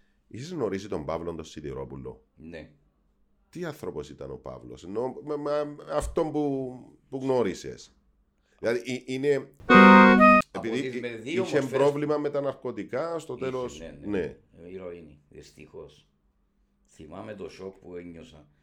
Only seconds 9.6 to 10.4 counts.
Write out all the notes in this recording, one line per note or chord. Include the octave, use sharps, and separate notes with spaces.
G3 B3 F#4 A#4 C5 D#6
D#5